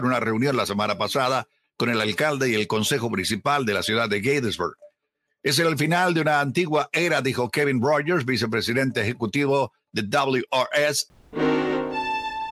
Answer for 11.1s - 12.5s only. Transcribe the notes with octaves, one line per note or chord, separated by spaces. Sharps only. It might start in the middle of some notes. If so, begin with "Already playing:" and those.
D#3 C4 D4 F#4 A#4
A5